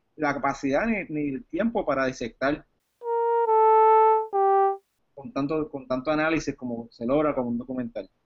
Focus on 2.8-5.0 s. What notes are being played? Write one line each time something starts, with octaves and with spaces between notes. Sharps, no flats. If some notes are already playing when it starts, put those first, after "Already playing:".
A#4
A4
G4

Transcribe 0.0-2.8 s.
la capacidad ni, ni el tiempo para disectar